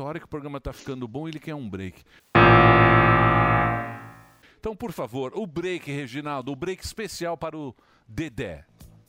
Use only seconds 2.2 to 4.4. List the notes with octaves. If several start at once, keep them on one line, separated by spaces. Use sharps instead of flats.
A1 A#2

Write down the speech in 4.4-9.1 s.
Então, por favor, o break, Reginaldo, o break especial para o Dedé.